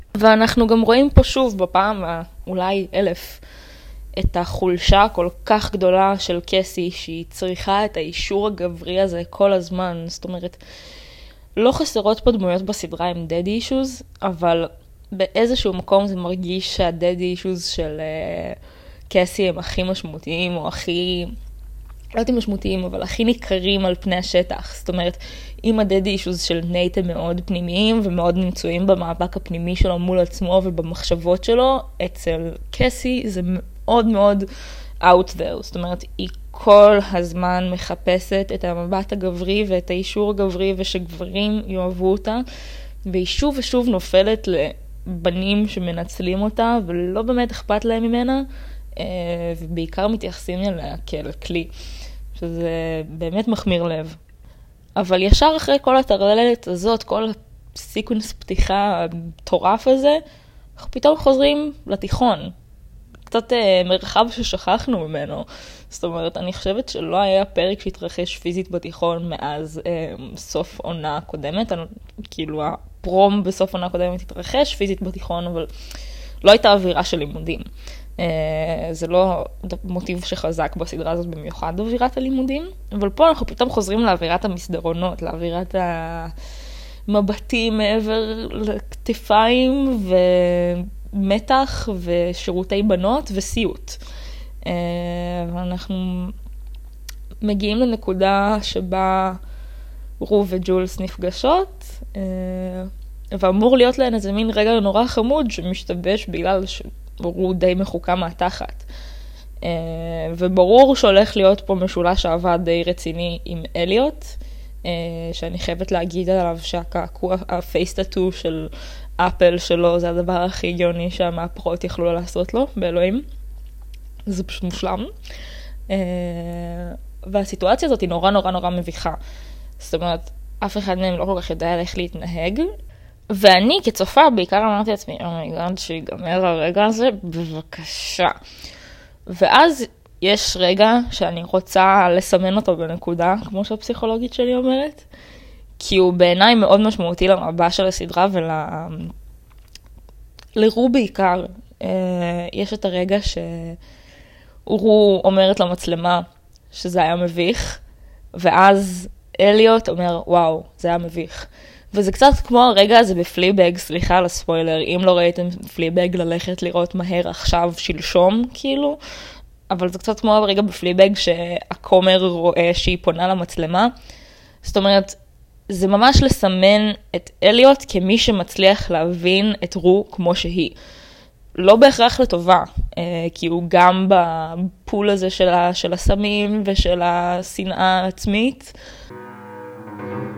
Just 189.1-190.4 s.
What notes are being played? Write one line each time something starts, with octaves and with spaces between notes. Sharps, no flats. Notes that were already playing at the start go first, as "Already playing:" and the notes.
Already playing: G#2 B2
A2
G#2
G#2 B2
A2 C3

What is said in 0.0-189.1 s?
ואנחנו גם רואים פה שוב, בפעם האולי אלף, את החולשה הכל כך גדולה של קסי, שהיא צריכה את האישור הגברי הזה כל הזמן. זאת אומרת, לא חסרות פה דמויות בסדרה עם דדי אישוז, אבל באיזשהו מקום זה מרגיש שהדדי אישוז של uh, קסי הם הכי משמעותיים, או הכי... לא יודעת אם משמעותיים, אבל הכי ניכרים על פני השטח. זאת אומרת, אם ה daddy issues של נייט הם מאוד פנימיים ומאוד מצויים במאבק הפנימי שלו מול עצמו ובמחשבות שלו, אצל קסי זה מאוד מאוד out there. זאת אומרת, היא כל הזמן מחפשת את המבט הגברי ואת האישור הגברי ושגברים יאהבו אותה, והיא שוב ושוב נופלת לבנים שמנצלים אותה ולא באמת אכפת להם ממנה, ובעיקר מתייחסים אליה כאל כלי, שזה באמת מחמיר לב. אבל ישר אחרי כל הטרללת הזאת, כל הסיקוונס פתיחה המטורף הזה, אנחנו פתאום חוזרים לתיכון. קצת אה, מרחב ששכחנו ממנו. זאת אומרת, אני חושבת שלא היה פרק שהתרחש פיזית בתיכון מאז אה, סוף עונה קודמת. אני, כאילו, הפרום בסוף עונה קודמת התרחש פיזית בתיכון, אבל לא הייתה אווירה של לימודים. אה, זה לא מוטיב שחזק בסדרה הזאת במיוחד, אווירת הלימודים, אבל פה אנחנו פתאום חוזרים לאווירת המסדרונות, לאווירת המבטים מעבר לכתפיים ומתח ושירותי בנות וסיוט. אה, ואנחנו מגיעים לנקודה שבה רו וג'ולס נפגשות, אה, ואמור להיות להן איזה מין רגע נורא חמוד שמשתבש בגלל. הוא די מחוקה מהתחת. Uh, וברור שהולך להיות פה משולש אהבה די רציני עם אליוט, uh, שאני חייבת להגיד עליו שהקעקוע, הפייסטטו של אפל שלו זה הדבר הכי הגיוני שהמהפכות יכלו לעשות לו, באלוהים. זה פשוט מושלם. Uh, והסיטואציה הזאת היא נורא נורא נורא מביכה. זאת אומרת, אף אחד מהם לא כל כך יודע איך להתנהג, ואני כצופה בעיקר אמרתי לעצמי, oh my god, oh שיגמר הרגע הזה, בבקשה. ואז יש רגע שאני רוצה לסמן אותו בנקודה, כמו שהפסיכולוגית שלי אומרת, כי הוא בעיניי מאוד משמעותי למבע של הסדרה ול... ל רו בעיקר. אה, יש את הרגע שרו אומרת למצלמה שזה היה מביך, ואז אליוט אומר, וואו, זה היה מביך. וזה קצת כמו הרגע הזה בפליבג, סליחה על הספוילר, אם לא ראיתם פליבג ללכת לראות מהר עכשיו, שלשום, כאילו, אבל זה קצת כמו הרגע בפליבג שהכומר רואה שהיא פונה למצלמה. זאת אומרת, זה ממש לסמן את אליוט כמי שמצליח להבין את רו כמו שהיא. לא בהכרח לטובה, אה, כי הוא גם בפול הזה של, של הסמים ושל השנאה העצמית,